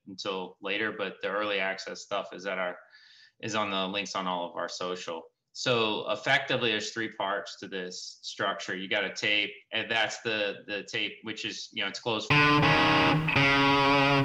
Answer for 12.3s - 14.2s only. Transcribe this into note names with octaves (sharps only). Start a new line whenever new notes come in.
D3
D#3 C#4
C#3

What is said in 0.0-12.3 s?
until later. But the early access stuff is at our is on the links on all of our social. So effectively, there's three parts to this structure. You got a tape, and that's the the tape, which is you know it's closed